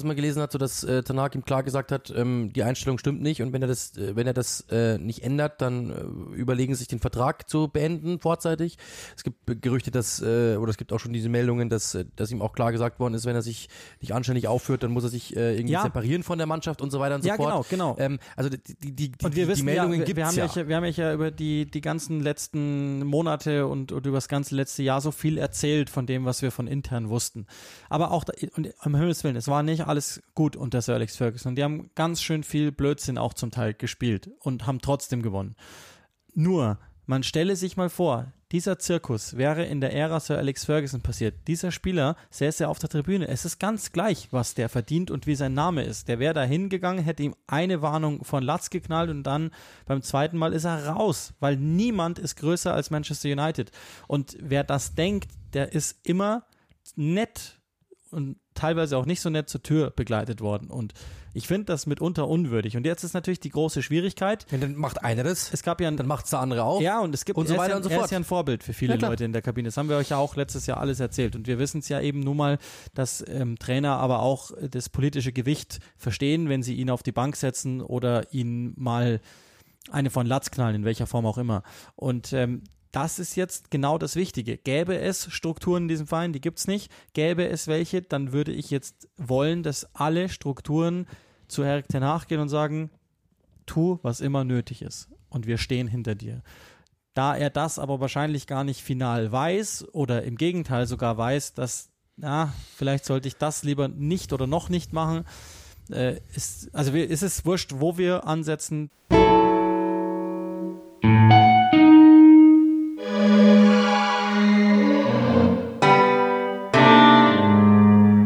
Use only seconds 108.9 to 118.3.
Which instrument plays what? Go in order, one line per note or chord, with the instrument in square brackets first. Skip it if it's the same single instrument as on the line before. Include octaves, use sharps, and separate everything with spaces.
[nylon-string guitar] F#3 E4 A4
[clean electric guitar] A2
F#5
D#4
[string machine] G#3 B4 D5 G#6
G#5 B5 C#6 D6 F6 F#6
G#3 A#6 C7
D4 B4 C#5 B5
F#2 B2 A#3 C5
[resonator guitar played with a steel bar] G3 B3
[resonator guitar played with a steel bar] C3 A3 [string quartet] A#3 D4 D#4
[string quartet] G#2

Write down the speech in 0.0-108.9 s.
man gelesen hat, so dass äh, Tanak ihm klar gesagt hat, ähm, die Einstellung stimmt nicht und wenn er das, äh, wenn er das äh, nicht ändert, dann äh, überlegen sich den Vertrag zu beenden vorzeitig. Es gibt Gerüchte, dass äh, oder es gibt auch schon diese Meldungen, dass äh, dass ihm auch klar gesagt worden ist, wenn er sich nicht anständig aufführt, dann muss er sich äh, irgendwie ja. separieren von der Mannschaft und so weiter und so ja, fort. Ja, genau, genau. Ähm, also die die die, und wir die, wissen die Meldungen ja, gibt's wir haben ja. ja. Wir haben ja über die die ganzen letzten Monate und, und über das ganze letzte Jahr so viel erzählt von dem, was wir von intern wussten. Aber auch, da, und um Himmels Willen, es war nicht alles gut unter Sir Alex Ferguson. Die haben ganz schön viel Blödsinn auch zum Teil gespielt und haben trotzdem gewonnen. Nur, man stelle sich mal vor, dieser Zirkus wäre in der Ära Sir Alex Ferguson passiert. Dieser Spieler säße auf der Tribüne. Es ist ganz gleich, was der verdient und wie sein Name ist. Der wäre da hingegangen, hätte ihm eine Warnung von Latz geknallt und dann beim zweiten Mal ist er raus, weil niemand ist größer als Manchester United. Und wer das denkt, der ist immer nett und teilweise auch nicht so nett zur Tür begleitet worden. Und ich finde das mitunter unwürdig. Und jetzt ist natürlich die große Schwierigkeit. Wenn dann macht einer das. Es gab ja ein, dann macht's der andere auch. Ja, und es gibt und so weiter ja, und so fort. Er ist ja ein Vorbild für viele ja, Leute in der Kabine. Das haben wir euch ja auch letztes Jahr alles erzählt. Und wir wissen es ja eben nun mal, dass ähm, Trainer aber auch das politische Gewicht verstehen, wenn sie ihn auf die Bank setzen oder ihn mal eine von Latz knallen, in welcher Form auch immer. Und ähm, das ist jetzt genau das Wichtige. Gäbe es Strukturen in diesem Verein, die gibt's nicht. Gäbe es welche, dann würde ich jetzt wollen, dass alle Strukturen zu Erik Ten Hag gehen und sagen, tu, was immer nötig ist. Und wir stehen hinter dir. Da er das aber wahrscheinlich gar nicht final weiß oder im Gegenteil sogar weiß, dass, na, vielleicht sollte ich das lieber nicht oder noch nicht machen, äh, ist, also wir, ist es wurscht, wo wir ansetzen.